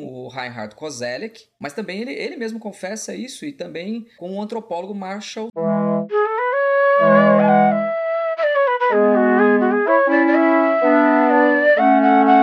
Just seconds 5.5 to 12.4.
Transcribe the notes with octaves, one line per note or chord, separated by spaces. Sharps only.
E3 G#3
G#4
A4
B4
C#5
E3 G#3
G#5
F#5
E5
E5
D5
C#5
B4
B4
G#3 B3 G#4
F#4
G#4
F#4
G#4
E4 C#5
C#4 E4 D5
D5
E5
B3 D4
D5
A3 C#4 F#5
F#5
F#5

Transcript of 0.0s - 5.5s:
o Reinhard Koselleck, mas também ele, ele mesmo confessa isso e também com o antropólogo Marshall